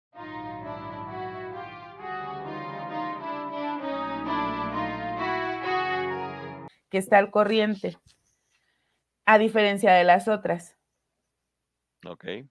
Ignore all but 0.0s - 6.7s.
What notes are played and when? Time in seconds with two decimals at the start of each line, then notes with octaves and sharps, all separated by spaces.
0.16 A#1 G#2 D#3 F#3 D#4 F4
0.62 D4 E4
1.07 E4 F#4
1.53 F4 G4
1.98 D2 C#3 E3 G3 F#4 G#4
2.44 D#4 F4
2.89 D#4 F4
3.20 D4 E4
3.50 D4 E4
3.80 A#1 A#2 F#3 A3 C#4 D#4
4.26 D4 E4
4.72 D#4 F4
5.17 E4 F#4
5.62 F#2 C#3 E3 F#4 G#4
6.08 G#4 A#4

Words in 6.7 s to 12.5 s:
que está al corriente a diferencia de las otras. Ok.